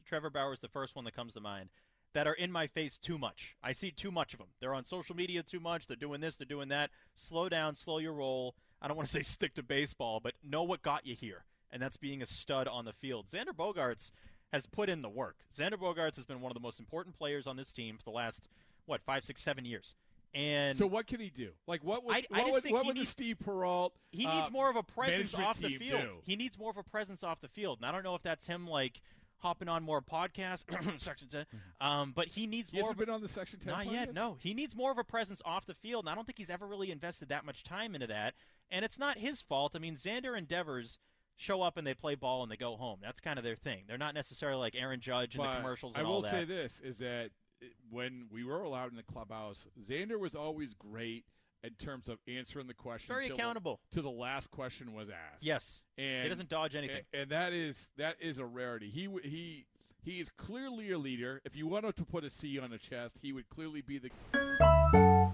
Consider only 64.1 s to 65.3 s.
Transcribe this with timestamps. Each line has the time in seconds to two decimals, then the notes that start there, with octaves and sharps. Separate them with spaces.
64.34 C#4 G#6
64.60 D2 E5 B5 E6
64.93 F#2 A4 F#5